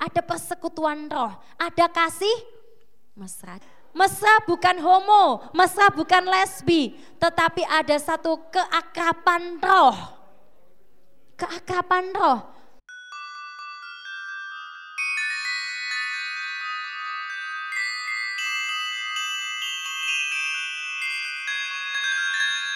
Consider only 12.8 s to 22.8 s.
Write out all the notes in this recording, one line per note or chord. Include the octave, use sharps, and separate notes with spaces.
F#6
D6
D6
D6
F6
G6
G6
D#6
G6
C#6 C#7 D#7
F#6 A6
A#6
F#6 B6
F#6
D#6 A6
G6
G6
D#6
D6
D6
G6
G6
C7
D6 B6
D6
C7
D6
E7 F#7
D6
D#6 E7 F#7
G6
G6 E7 F#7
D#6
C#6 F7 G7
C#6 E7 F#7
E7
C#6 D#7 F7
G6 D7 E7
F#6
F#6
F#6 C7
F#6
C#6 G#6
C#6
C#6 G#6
G6
G#6
F6
A6
C#6 G#6